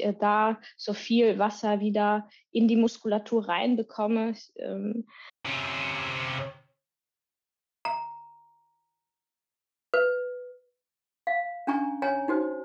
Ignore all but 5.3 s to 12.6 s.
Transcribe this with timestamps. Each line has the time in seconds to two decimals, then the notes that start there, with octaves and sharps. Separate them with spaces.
5.45 C3 C#4
7.85 A#5
9.94 B4
11.27 F5
11.67 C#4 D4 G#5 A#5 C#6
12.02 C#5 G#5 A#5
12.28 D#4 F#4 C5